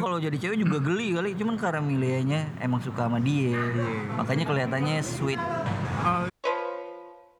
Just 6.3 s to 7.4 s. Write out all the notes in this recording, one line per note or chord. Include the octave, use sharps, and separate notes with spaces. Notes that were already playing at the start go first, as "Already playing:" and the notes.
F3 B4 C#5